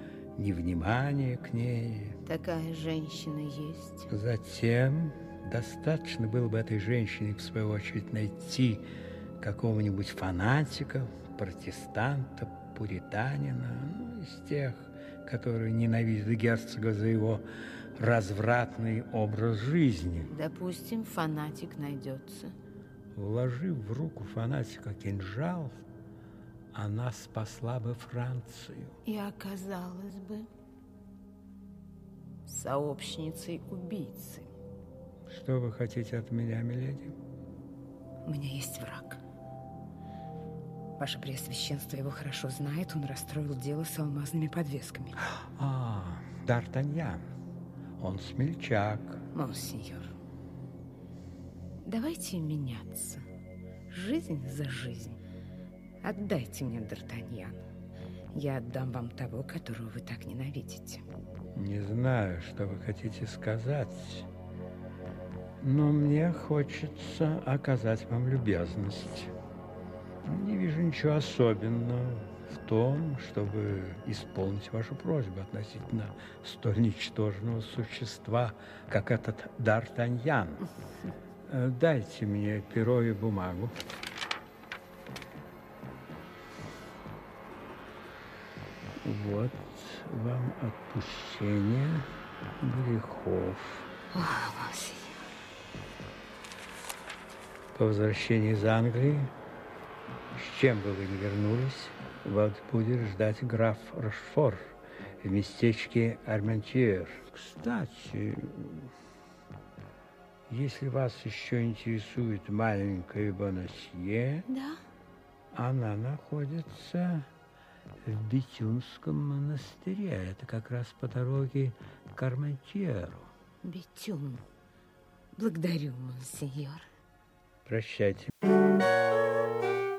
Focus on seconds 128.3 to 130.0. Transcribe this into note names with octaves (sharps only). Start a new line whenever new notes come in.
D3 G3 A3 F#4
A#2 A#4 C#5 F#5
A4
G4 F#5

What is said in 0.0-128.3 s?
невнимание к ней. Такая женщина есть. Затем достаточно было бы этой женщине, в свою очередь, найти какого-нибудь фанатика, протестанта, пуританина, ну, из тех, которые ненавидят герцога за его развратный образ жизни. Допустим, фанатик найдется. Вложив в руку фанатика кинжал, она спасла бы Францию. И оказалась бы сообщницей убийцы. Что вы хотите от меня, миледи? У меня есть враг. Ваше Преосвященство его хорошо знает. Он расстроил дело с алмазными подвесками. А, Д'Артаньян. Он смельчак. Монсеньор, давайте меняться. Жизнь за жизнь. Отдайте мне Д'Артаньян. Я отдам вам того, которого вы так ненавидите. Не знаю, что вы хотите сказать, но мне хочется оказать вам любезность. Не вижу ничего особенного в том, чтобы исполнить вашу просьбу относительно столь ничтожного существа, как этот Д'Артаньян. Э, Дайте мне перо и бумагу. Вот вам отпущение грехов. По возвращении из Англии, с чем бы вы ни вернулись, вас будет ждать граф Рошфор в местечке Арментьер. Кстати, если вас еще интересует маленькая Бонасье, Да? она находится в Бетюнском монастыре. Это как раз по дороге к Арментьеру. Бетюн. Благодарю, монсеньор. Прощайте,